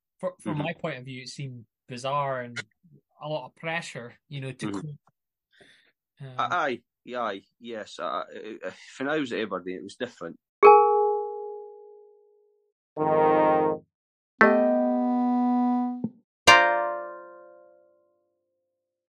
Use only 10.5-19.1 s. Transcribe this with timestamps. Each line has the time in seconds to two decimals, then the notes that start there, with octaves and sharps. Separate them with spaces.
10.63 G#4 A#4 G#5
12.99 F2 G#2 D#3
14.41 A3 B3 G4 D#5
16.47 F4 C5 D5 A#5